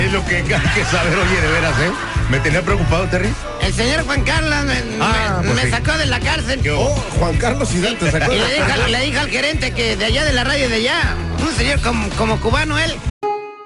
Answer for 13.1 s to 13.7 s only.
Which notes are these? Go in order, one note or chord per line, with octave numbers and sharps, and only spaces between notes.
G#4